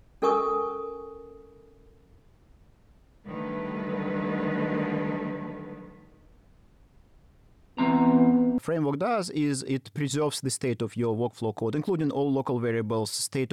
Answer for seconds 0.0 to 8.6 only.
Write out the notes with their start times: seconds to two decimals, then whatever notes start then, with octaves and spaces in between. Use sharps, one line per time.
0.22 C#4 A4 A#4 G#5 C#6 D#6
3.27 D3 D#3 F#3 G3 A3 B4
7.78 E3 B3 C4 A#5